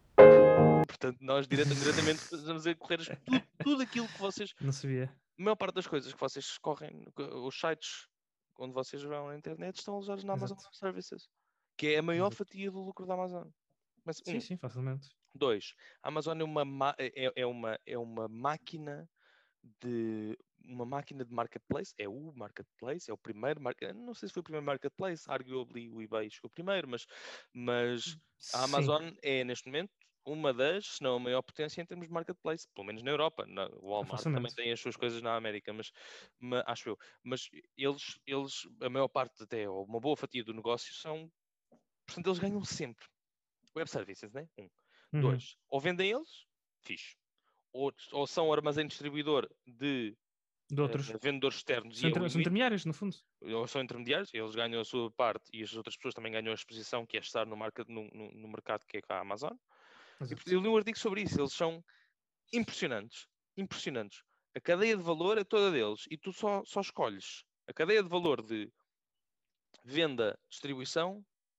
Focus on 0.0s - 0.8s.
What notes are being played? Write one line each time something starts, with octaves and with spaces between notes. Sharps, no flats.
D#2 G#4 C5
D#3
D#2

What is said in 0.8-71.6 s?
Portanto, nós direta- diretamente estamos a correr tudo, tudo aquilo que vocês. Não sabia. A maior parte das coisas que vocês correm, os sites onde vocês vão na internet estão alojados na Amazon Exato. Web Services, que é a maior Exato. fatia do lucro da Amazon. Mas, um, Sim, sim, facilmente. Dois, a Amazon é uma, ma- é, é uma, é uma máquina de uma máquina de marketplace, é o marketplace, é o primeiro não sei se foi o primeiro marketplace, arguably o eBay chegou primeiro, mas, mas a Sim. Amazon é neste momento uma das, se não a maior potência em termos de marketplace, pelo menos na Europa. Na, o Walmart também tem as suas coisas na América, mas, ma- acho eu. Mas eles, eles, a maior parte até, ou uma boa fatia do negócio são, portanto, eles ganham sempre. Web services, né? Um. Uhum. Dois, ou vendem eles, fixe. Ou, ou são armazém distribuidor de De outros. eh, vendedores externos São, e é são intermediários, no fundo. ou são intermediários, eles ganham a sua parte e as outras pessoas também ganham a exposição que é estar no, market, no, no- no mercado que é cá a Amazon. Exato. eu li um artigo sobre isso, eles são impressionantes, impressionantes. A cadeia de valor é toda deles e tu só, só escolhes. A cadeia de valor de venda, distribuição